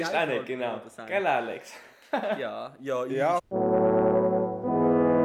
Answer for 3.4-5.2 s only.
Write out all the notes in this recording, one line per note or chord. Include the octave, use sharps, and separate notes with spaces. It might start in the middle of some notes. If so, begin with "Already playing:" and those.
A2 F#3 B3
G#2 E3 G#3 B3